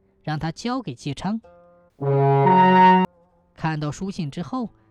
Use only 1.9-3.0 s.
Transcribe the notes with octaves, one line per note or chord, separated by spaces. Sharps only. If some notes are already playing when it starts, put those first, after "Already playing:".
C#3
F#3 A#5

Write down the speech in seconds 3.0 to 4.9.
看到书信之后，